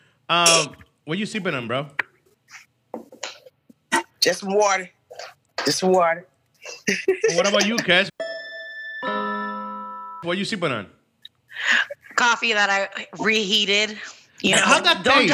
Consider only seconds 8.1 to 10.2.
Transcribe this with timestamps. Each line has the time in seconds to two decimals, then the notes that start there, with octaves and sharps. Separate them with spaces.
8.20 E5 A6
9.03 G#3 C4 B5 E6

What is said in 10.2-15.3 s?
What you sipping on? Coffee that I reheated. You know, How that don't taste?